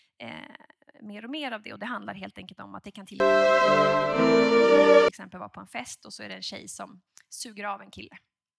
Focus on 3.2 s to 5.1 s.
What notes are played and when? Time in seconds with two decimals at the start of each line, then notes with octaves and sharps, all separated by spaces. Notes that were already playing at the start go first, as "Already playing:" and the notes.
Already playing: G3 D4 C5 E5
3.61 D3 G3 D4
4.13 E3 A3 C4 A#4 D5
4.67 G3 D4